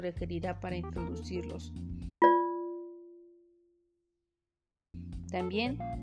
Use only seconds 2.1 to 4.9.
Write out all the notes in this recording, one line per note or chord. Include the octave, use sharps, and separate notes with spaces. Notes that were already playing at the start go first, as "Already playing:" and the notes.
F4 D5